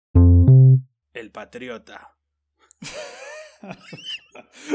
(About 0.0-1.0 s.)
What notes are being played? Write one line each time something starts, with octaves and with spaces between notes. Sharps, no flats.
F2 C4
C3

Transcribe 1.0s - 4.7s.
El patriota.